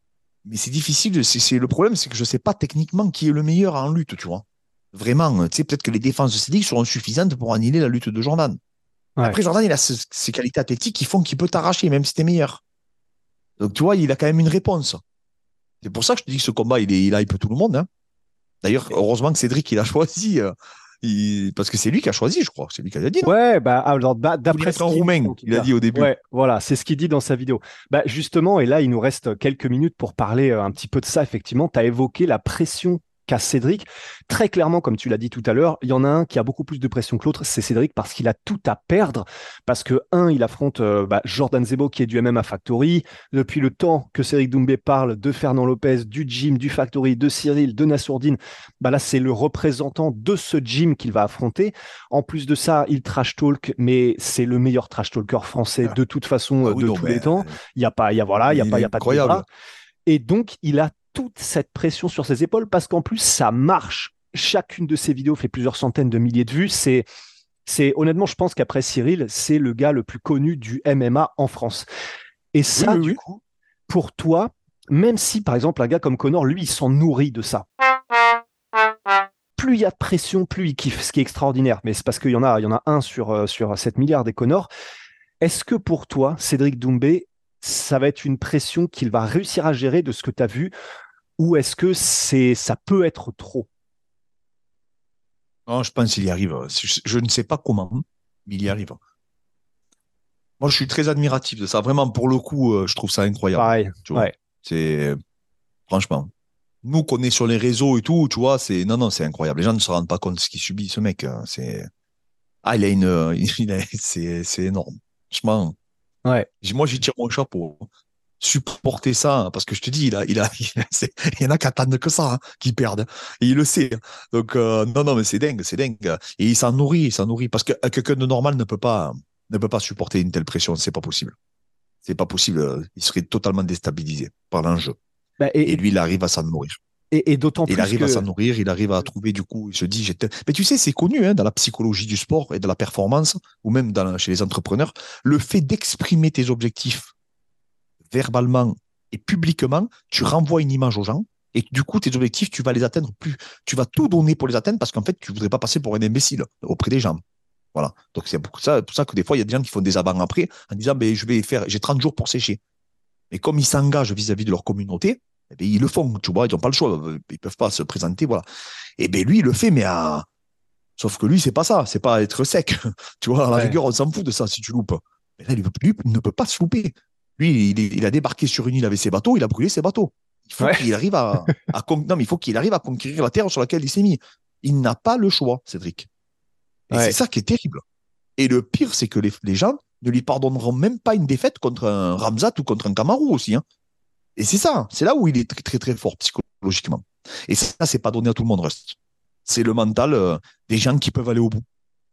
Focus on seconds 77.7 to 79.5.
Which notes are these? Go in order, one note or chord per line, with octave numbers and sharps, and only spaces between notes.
C4
A#3
A3
G3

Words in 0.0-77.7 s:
Mais c'est difficile, c'est, le problème, c'est que je sais pas techniquement qui est le meilleur en lutte, tu vois. Vraiment, tu sais, peut-être que les défenses de Cédric seront suffisantes pour annihiler la lutte de Jordan. Ouais. Après, Jordan, il a ce- ces qualités athlétiques qui font qu'il peut t'arracher, même si t'es meilleur. Donc, tu vois, il a quand même une réponse. C'est pour ça que je te dis que ce combat, il, est, il hype tout le monde. hein. D'ailleurs, heureusement que Cédric, il a choisi, euh, il- parce que c'est lui qui a choisi, je crois. C'est lui qui a dit. non? Ouais, bah, alors, bah, d'après ce en roumain, tout il a dit au début. Ouais, voilà, c'est ce qu'il dit dans sa vidéo. Bah, justement, et là, il nous reste quelques minutes pour parler euh, un petit peu de ça. Effectivement, tu as évoqué la pression qu'a Cédric. Très clairement, comme tu l'as dit tout à l'heure, il y en a un qui a beaucoup plus de pression que l'autre, c'est Cédric parce qu'il a tout à perdre. Parce que, un, il affronte euh, bah, Jordan Zebo qui est du MMA Factory. Depuis le temps que Cédric Doumbé parle de Fernand Lopez, du gym, du Factory, de Cyril, de Nassourdine, bah là, c'est le représentant de ce gym qu'il va affronter. En plus de ça, il trash talk, mais c'est le meilleur trash talker français de toute façon, Ah euh, oui, de non, tous les temps. Il y a pas, il y a voilà, il y a pas, il y a pas de débat. Et donc, il a toute cette pression sur ses épaules parce qu'en plus, ça marche. Chacune de ses vidéos fait plusieurs centaines de milliers de vues. C'est, c'est honnêtement, je pense qu'après Cyril, c'est le gars le plus connu du MMA en France. Et ça, oui, du oui. coup, pour toi, même si, par exemple, un gars comme Connor, lui, il s'en nourrit de ça.